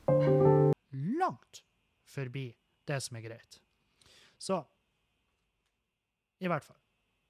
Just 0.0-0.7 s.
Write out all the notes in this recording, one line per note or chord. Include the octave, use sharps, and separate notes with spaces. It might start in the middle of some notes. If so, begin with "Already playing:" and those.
D3 C5
C4 G4
G4
D3 A4